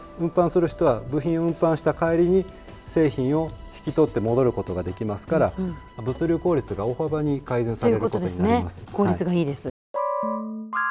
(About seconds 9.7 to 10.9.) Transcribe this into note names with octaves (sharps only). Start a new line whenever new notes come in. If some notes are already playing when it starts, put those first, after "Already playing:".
C#5 D5 B5 C6 D6
A3
C6 D6 D#6 F6 G#6